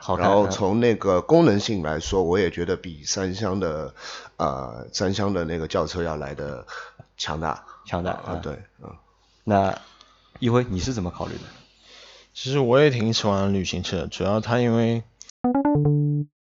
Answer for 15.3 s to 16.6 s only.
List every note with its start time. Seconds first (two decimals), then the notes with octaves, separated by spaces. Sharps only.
15.44 B3
15.55 C#4
15.65 D4
15.75 D3
15.85 D3